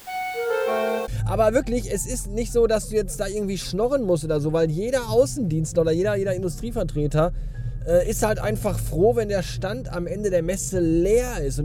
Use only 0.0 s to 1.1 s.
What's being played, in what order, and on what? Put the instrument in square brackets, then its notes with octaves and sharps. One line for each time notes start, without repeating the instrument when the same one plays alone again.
[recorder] F#5
[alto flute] A#4
[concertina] A4 [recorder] C5
[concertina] A3 F#4 G5 [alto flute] A#4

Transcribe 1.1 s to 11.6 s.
Aber wirklich, es ist nicht so, dass du jetzt da irgendwie schnorren musst oder so, weil jeder Außendienstler oder jeder, jeder Industrievertreter äh, ist halt einfach froh, wenn der Stand am Ende der Messe leer ist und